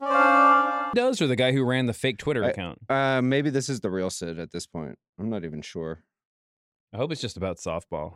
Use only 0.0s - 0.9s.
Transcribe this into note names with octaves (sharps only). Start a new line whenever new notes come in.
C#4 D4 C5 D5 F5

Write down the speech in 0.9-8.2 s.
does, or the guy who ran the fake Twitter I- account. Uh, maybe this is the real Sid at this point. I'm not even sure. I hope it's just about softball.